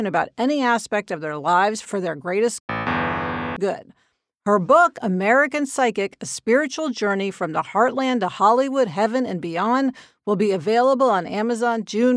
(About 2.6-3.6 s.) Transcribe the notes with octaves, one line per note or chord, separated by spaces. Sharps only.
A1
G1 E2